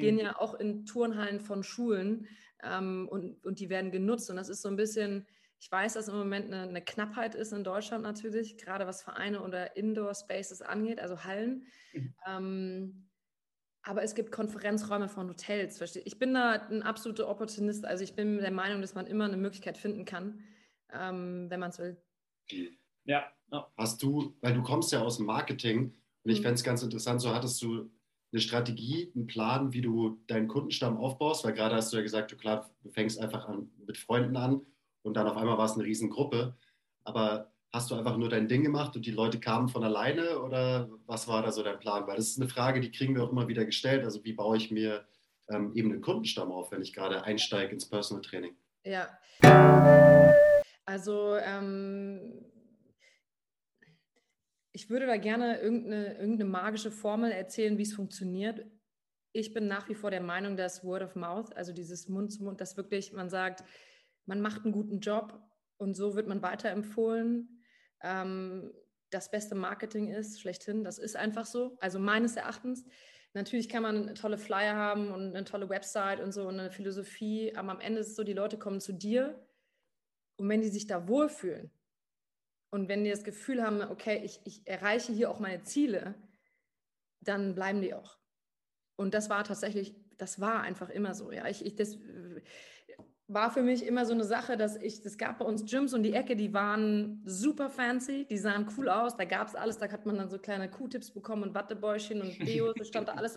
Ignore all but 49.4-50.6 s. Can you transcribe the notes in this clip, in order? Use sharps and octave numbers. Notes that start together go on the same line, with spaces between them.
F2 D3 F#4
D5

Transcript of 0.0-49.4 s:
gehen ja auch in Turnhallen von Schulen ähm, und, und die werden genutzt. Und das ist so ein bisschen, ich weiß, dass im Moment eine, eine Knappheit ist in Deutschland natürlich, gerade was Vereine oder Indoor-Spaces angeht, also Hallen. Mhm. Ähm, aber es gibt Konferenzräume von Hotels. Ich bin da ein absoluter Opportunist. Also ich bin der Meinung, dass man immer eine Möglichkeit finden kann, ähm, wenn man es will. Ja, ja. Hast du, weil du kommst ja aus dem Marketing und ich mhm. fände es ganz interessant, so hattest du eine Strategie, einen Plan, wie du deinen Kundenstamm aufbaust, weil gerade hast du ja gesagt, du klar, du fängst einfach an mit Freunden an und dann auf einmal war es eine Riesengruppe. Aber Hast du einfach nur dein Ding gemacht und die Leute kamen von alleine oder was war da so dein Plan? Weil das ist eine Frage, die kriegen wir auch immer wieder gestellt. Also wie baue ich mir ähm, eben einen Kundenstamm auf, wenn ich gerade einsteige ins Personal Training? Ja,